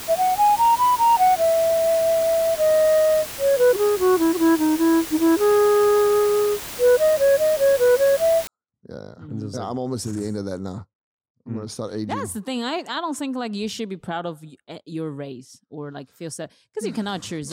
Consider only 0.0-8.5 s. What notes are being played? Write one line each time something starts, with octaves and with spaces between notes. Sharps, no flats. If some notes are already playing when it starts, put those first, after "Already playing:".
E5
F#5
G#5
A#5
B5
A#5
F#5
E5
D#5
C#5
B4
F#4
G#4
F#4
E4
F#4
E4
D#4
E4
D#4
E4
G#4
B4
D#5
C#5
D#5
C#5
B4
C#5
E5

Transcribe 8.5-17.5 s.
Yeah, And just Yeah, I'm almost at the end of that now. I'm Mm. gonna start aging. That's the thing. I, I don't think like you should be proud of y- eh, your race or like feel sad because you cannot choose.